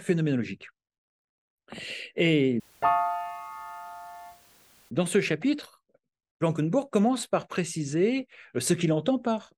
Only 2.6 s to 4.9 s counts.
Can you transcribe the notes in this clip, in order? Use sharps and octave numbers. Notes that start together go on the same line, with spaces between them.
F5 A5 C#6 D#6